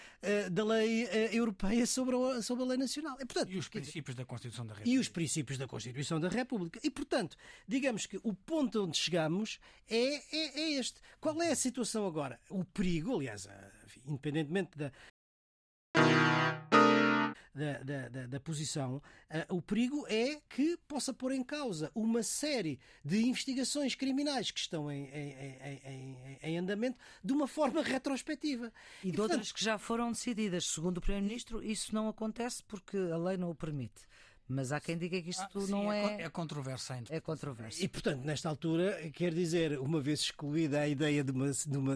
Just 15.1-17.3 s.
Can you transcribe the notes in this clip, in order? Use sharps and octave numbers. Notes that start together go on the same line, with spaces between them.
B2 D#3 E4
C3 A3 D4 A#4 D#6